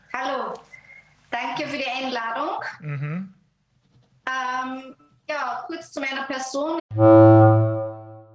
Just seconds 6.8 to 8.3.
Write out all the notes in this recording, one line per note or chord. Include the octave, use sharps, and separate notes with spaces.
A2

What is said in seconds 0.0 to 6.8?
Hallo. Danke für die Einladung. Ähm, ja, kurz zu meiner Person.